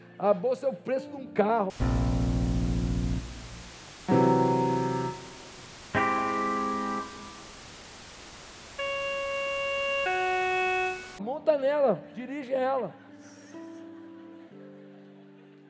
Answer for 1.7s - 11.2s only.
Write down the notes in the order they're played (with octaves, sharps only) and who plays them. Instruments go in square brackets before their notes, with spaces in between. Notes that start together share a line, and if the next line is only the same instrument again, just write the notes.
[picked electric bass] F1 A#1 F2
[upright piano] C3 E3 F#3
[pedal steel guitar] G#3 C4 E4 G4
[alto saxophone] C#5
F#4